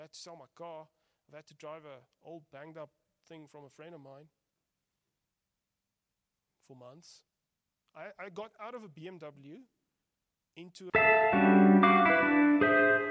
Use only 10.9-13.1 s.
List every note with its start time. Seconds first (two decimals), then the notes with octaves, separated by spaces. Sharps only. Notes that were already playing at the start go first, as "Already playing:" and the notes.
10.95 A4 E5 F5 A5
11.33 G3 C#4 D4 F#4
11.83 F#4 F5 D6
12.06 E4 B4
12.23 D4
12.61 G#4 C5 E5